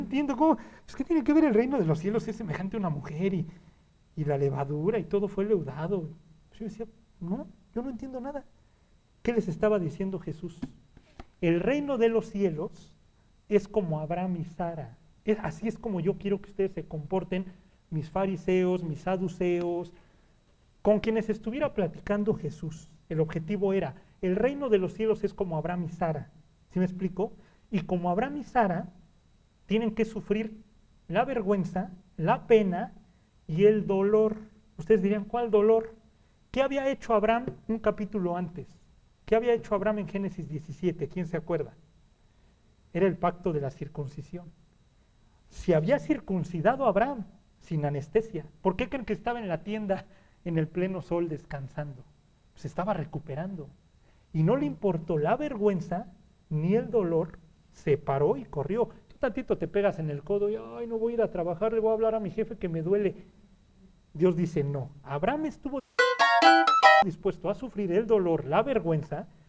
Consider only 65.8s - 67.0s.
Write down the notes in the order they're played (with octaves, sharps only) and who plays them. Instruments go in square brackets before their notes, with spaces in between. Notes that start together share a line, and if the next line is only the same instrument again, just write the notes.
[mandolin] B4 C5 F#6
C#5 F5 A#5
E4 G5 F#6
E6
D#5 E5 G5 B5